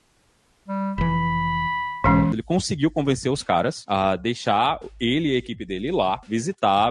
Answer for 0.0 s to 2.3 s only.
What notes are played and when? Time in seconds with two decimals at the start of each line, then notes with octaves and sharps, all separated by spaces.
0.68 G3
0.98 F1 E3 B5
2.04 B1 G#2 E3 G#3 C#4